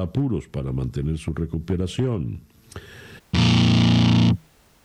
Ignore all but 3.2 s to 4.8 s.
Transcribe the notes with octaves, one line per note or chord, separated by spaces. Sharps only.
F2 A#2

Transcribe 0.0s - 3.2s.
apuros para mantener su recuperación.